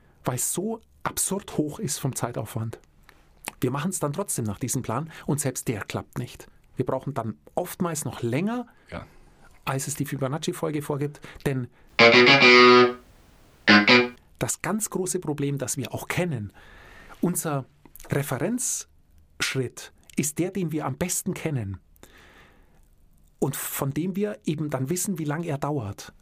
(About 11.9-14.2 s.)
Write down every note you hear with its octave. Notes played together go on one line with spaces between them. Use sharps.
A#2
B2
C#3
B2
G#2
B2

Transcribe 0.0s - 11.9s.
weil es so absurd hoch ist vom Zeitaufwand. Wir machen es dann trotzdem nach diesem Plan und selbst der klappt nicht. Wir brauchen dann oftmals noch länger, ja. als es die Fibonacci-Folge vorgibt, denn